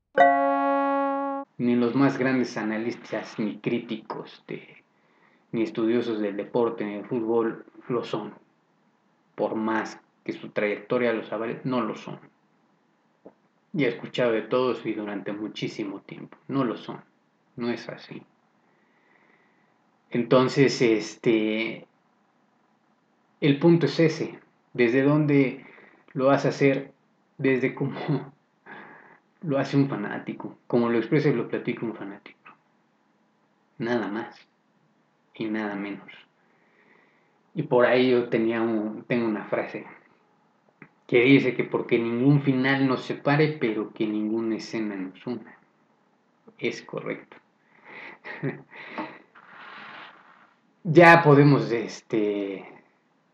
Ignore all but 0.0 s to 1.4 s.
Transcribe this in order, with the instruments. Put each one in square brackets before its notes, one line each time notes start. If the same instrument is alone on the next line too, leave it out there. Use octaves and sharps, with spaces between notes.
[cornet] C#4 [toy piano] C#5 F5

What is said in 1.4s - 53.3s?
Ni los más grandes analistas, ni críticos, de, ni estudiosos del deporte, ni del fútbol, lo son. Por más que su trayectoria los avale, no lo son. Y he escuchado de todos y durante muchísimo tiempo. No lo son. No es así. Entonces, este, el punto es ese desde dónde lo vas a hacer, desde cómo lo hace un fanático, como lo expresa y lo platica un fanático. Nada más y nada menos. Y por ahí yo tenía un, tengo una frase que dice que porque ningún final nos separe, pero que ninguna escena nos una. Es correcto. ya podemos este,